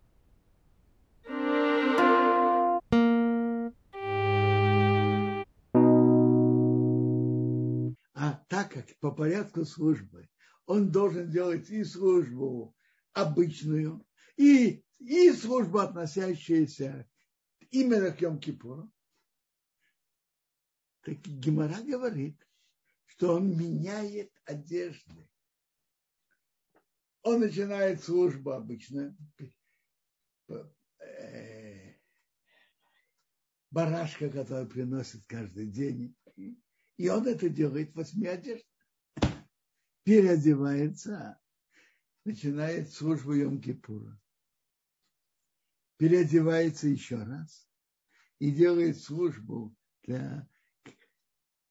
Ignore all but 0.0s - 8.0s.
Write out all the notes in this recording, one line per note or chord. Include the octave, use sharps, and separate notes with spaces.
C4 D4 A#4
F4
A#3
G#2 G4
B2 D#4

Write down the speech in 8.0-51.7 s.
а так как по порядку службы он должен делать и службу обычную, и, и службу, относящуюся именно к Йом-Кипуру, так Гемора говорит, что он меняет одежды. Он начинает службу обычно, э, барашка, который приносит каждый день, и он это делает в восьми одеждах. Переодевается, начинает службу Йом-Кипура. Переодевается еще раз и делает службу для